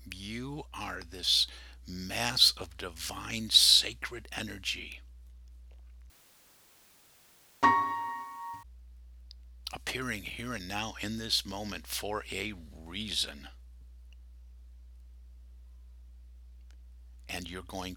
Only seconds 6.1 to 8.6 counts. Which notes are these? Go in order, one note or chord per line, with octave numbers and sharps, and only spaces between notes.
A#5 C#6 A#6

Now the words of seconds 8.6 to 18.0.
appearing here and now in this moment for a reason. And you're going